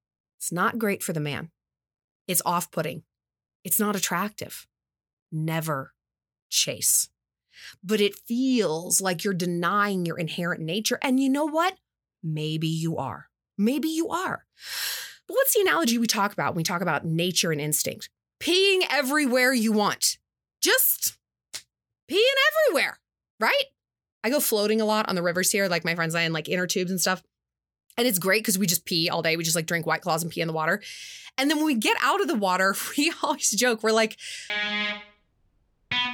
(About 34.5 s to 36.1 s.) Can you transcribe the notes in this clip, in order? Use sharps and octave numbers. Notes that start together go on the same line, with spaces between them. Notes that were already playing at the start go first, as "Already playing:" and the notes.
Already playing: G#3
B3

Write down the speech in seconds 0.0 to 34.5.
It's not great for the man. It's off-putting. It's not attractive. Never chase. But it feels like you're denying your inherent nature. And you know what? Maybe you are. Maybe you are. But what's the analogy we talk about when we talk about nature and instinct? Peeing everywhere you want. Just peeing everywhere, right? I go floating a lot on the rivers here, like my friends and I, in like inner tubes and stuff. And it's great because we just pee all day. We just like drink white claws and pee in the water. And then when we get out of the water, we always joke, we're like,